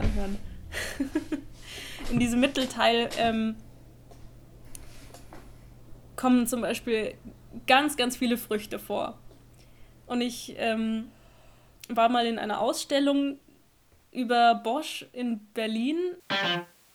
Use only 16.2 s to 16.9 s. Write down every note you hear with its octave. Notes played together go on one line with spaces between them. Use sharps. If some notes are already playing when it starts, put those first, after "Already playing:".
G3
F3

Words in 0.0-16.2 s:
anhören. In diesem Mittelteil ähm, kommen zum Beispiel ganz, ganz viele Früchte vor. Und ich ähm, war mal in einer Ausstellung über Bosch in Berlin